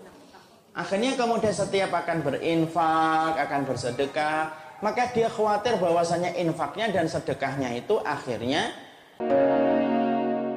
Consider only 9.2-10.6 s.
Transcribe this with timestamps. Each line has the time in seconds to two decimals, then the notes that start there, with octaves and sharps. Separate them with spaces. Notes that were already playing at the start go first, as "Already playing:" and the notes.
Already playing: A#3 D#4 F#4
9.30 C#3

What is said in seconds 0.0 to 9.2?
Akhirnya kemudian setiap akan berinfak, akan bersedekah. Maka dia khawatir bahwasanya infaknya dan sedekahnya itu akhirnya